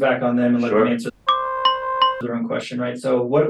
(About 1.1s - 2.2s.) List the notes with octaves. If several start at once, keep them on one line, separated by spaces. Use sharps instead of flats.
C5 D6
C6
C6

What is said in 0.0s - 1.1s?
back on them and let Sure. them answer